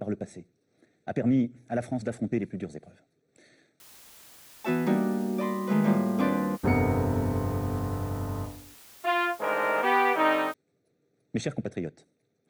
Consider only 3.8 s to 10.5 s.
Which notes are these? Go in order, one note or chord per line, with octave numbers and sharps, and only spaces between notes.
E3 B3 F#4 E5 A5
G3 A#3 D4 D#4 F#4
D5 D#5 B5 C6
D#3 G#3 A3 B4
A2 G3 A#3 F4
D#2 C4 D4 B4 D5 C6
G1 F2 C3 B3 A#4 C#7
F4
A1 D#3 G#3 D4 A#4 C5
B3 G4
D3 G3 C4 D#4